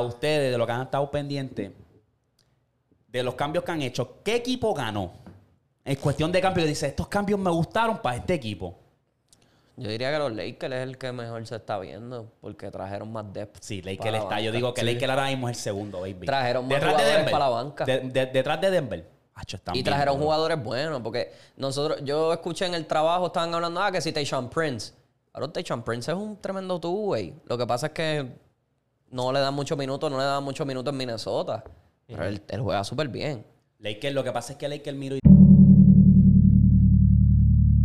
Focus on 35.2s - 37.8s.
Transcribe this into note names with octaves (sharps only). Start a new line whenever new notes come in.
D1 D2 F#3 G3